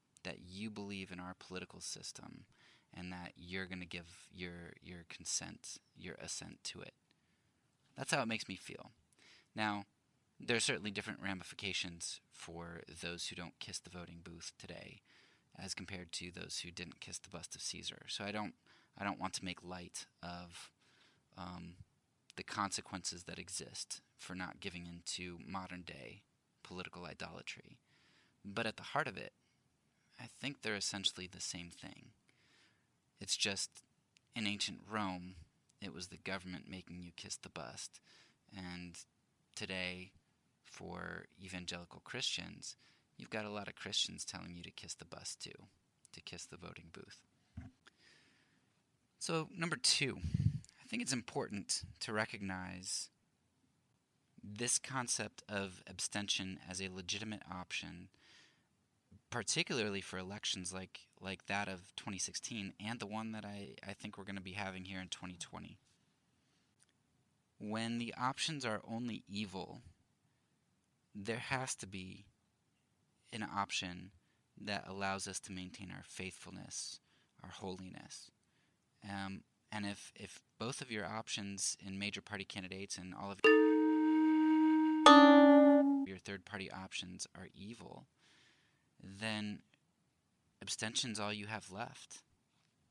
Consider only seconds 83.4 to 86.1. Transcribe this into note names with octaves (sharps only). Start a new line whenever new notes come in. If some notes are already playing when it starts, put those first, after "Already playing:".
D#4 A4 A6
C#4 D4 D#6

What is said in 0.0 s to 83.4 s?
that you believe in our political system, and that you're going to give your, your consent, your assent to it. That's how it makes me feel. Now, there are certainly different ramifications for those who don't kiss the voting booth today as compared to those who didn't kiss the bust of Caesar. So I don't I don't want to make light of um, the consequences that exist for not giving into modern day political idolatry. But at the heart of it, I think they're essentially the same thing. It's just in ancient Rome, it was the government making you kiss the bust. And today, for evangelical Christians, you've got a lot of Christians telling you to kiss the bust too, to kiss the voting booth. So, number two, I think it's important to recognize this concept of abstention as a legitimate option, particularly for elections like, like that of 2016 and the one that I, I think we're going to be having here in 2020. When the options are only evil, there has to be an option that allows us to maintain our faithfulness, our holiness. Um, and if, if both of your options in major party candidates and all of